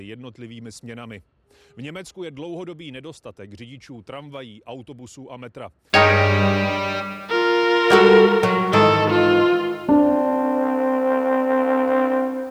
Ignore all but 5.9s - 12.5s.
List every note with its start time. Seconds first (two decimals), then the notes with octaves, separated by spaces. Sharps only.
5.94 G2 D#3 G3 G#3 D#4 G4 C#5 G5
7.30 F4 A#4
7.90 G3 F#4 A4
8.43 F#3
8.73 G#2 D#3 E3 A4
9.10 F4
9.89 C4 D4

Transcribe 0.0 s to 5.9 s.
jednotlivými směnami. V Německu je dlouhodobý nedostatek řidičů tramvají, autobusů a metra.